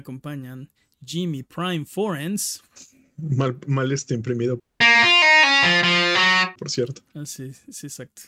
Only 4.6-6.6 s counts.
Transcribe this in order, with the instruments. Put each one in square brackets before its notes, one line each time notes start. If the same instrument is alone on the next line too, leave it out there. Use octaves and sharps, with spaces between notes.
[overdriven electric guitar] A#3
F4
D#4
C#4
F3
F3
F#3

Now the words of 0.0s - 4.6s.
acompañan Jimmy Prime Forens. Mal, mal está imprimido,